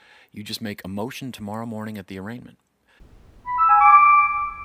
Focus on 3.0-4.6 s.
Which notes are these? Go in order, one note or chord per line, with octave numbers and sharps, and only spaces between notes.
B5
E6
G#5
D6